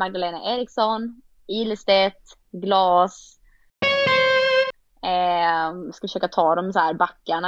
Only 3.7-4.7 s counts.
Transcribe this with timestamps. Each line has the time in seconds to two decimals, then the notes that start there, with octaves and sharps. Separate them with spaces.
3.83 C#5
4.07 C5